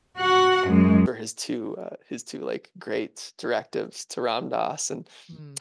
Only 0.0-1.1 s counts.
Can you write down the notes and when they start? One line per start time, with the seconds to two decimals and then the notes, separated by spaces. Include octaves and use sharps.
0.18 F#4 F#5
0.68 F#2 G#3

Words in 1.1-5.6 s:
were his two uh, his two like great directives to Ram Dass. And Mm,